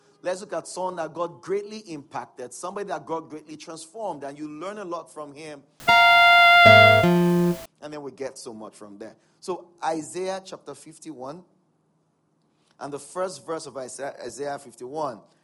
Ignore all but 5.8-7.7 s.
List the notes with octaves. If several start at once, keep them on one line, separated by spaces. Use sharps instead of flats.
F5 F#5 A#5
G#2 A#3 E5
F3